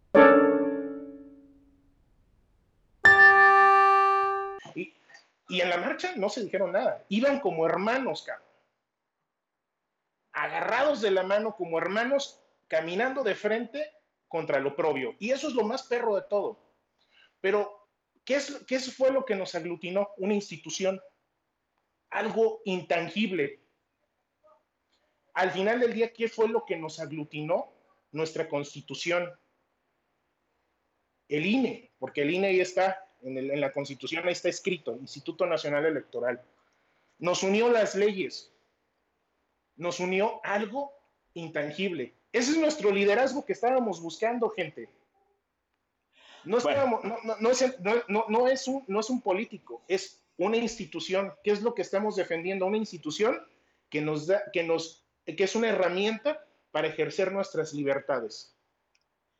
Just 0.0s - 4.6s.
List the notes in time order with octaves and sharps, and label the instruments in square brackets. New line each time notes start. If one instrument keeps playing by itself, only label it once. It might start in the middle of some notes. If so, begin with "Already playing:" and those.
[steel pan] C#4 D4 A4 A#4 C#5 D5
[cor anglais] G4 [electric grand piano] A6